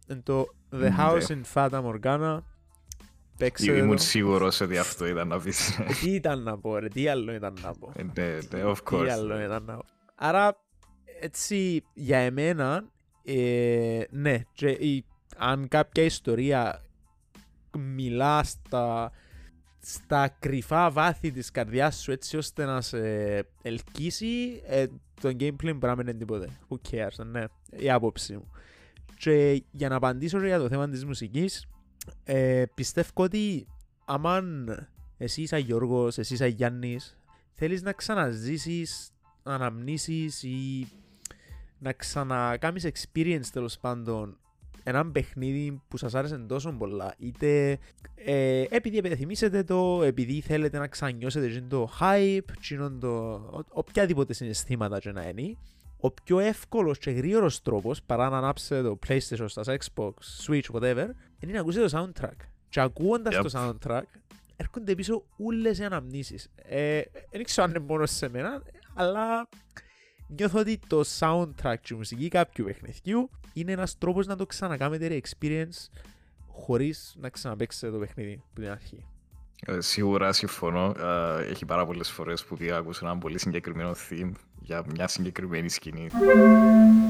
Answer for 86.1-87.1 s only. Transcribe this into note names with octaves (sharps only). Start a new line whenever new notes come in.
A#3
G4
C5
A3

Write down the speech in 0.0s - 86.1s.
Είναι το The Ναι. House in Fata Morgana. Παίξε Ήμουν το. σίγουρος ότι αυτό ήταν να πεις. Τι ήταν να πω ρε, τι άλλο ήταν να πω. Ε, Ναι, ναι, of Τι course. άλλο ήταν να πω. Άρα, έτσι, για εμένα, ε, ναι, και, η- αν κάποια ιστορία μιλά στα, στα κρυφά βάθη της καρδιάς σου έτσι ώστε να σε ελκύσει, ε, το gameplay πράγμα είναι τίποτε. Who cares, ναι, η άποψη μου. Και για να απαντήσω για το θέμα της μουσικής, ε, πιστεύω ότι αμάν εσύ είσαι Γιώργος, εσύ είσαι Γιάννης, θέλεις να ξαναζήσεις αναμνήσεις ή να ξανακάμεις experience τέλος πάντων ένα παιχνίδι που σας άρεσε τόσο πολλά είτε ε, επειδή επιθυμήσετε το, επειδή θέλετε να ξανιώσετε εκείνο το hype, εκείνο το, ο- οποιαδήποτε συναισθήματα και να είναι ο πιο εύκολος και γρήγορος τρόπος παρά να ανάψετε το PlayStation, στα Xbox, Switch, whatever είναι να ακούσετε το soundtrack και ακούγοντας Yep. το soundtrack έρχονται πίσω όλες οι αναμνήσεις. Ε, δεν ξέρω αν είναι μόνο σε μένα, αλλά νιώθω ότι το soundtrack και η μουσική κάποιου παιχνιδιού είναι ένας τρόπος να το ξανακάμετε experience χωρίς να ξαναπαίξετε το παιχνίδι από την αρχή. Ε, Σίγουρα συμφωνώ. Ε, Έχει πάρα πολλές φορές που διάκουσα ένα πολύ συγκεκριμένο theme για μια συγκεκριμένη σκηνή